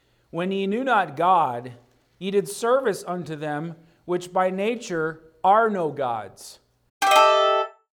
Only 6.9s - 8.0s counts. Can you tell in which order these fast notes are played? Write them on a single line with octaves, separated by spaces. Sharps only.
G4 E5 D#5 A4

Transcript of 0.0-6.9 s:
when ye knew not God, ye did service unto them which by nature are no gods.